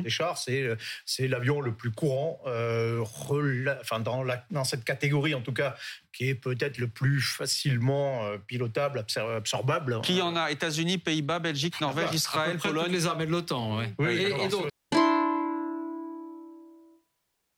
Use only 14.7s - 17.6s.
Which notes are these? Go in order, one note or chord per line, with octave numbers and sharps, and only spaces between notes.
D4 E4 C6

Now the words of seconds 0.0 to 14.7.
des chars. C'est c'est l'avion le plus courant, euh, rela- enfin dans la dans cette catégorie en tout cas, qui est peut-être le plus facilement euh, pilotable, absor- absorbable. Qui en a États-Unis, Pays-Bas, Belgique, Norvège, bah, À Israël, Pologne les armées de l'OTAN, ouais. Oui, et, et d'autres.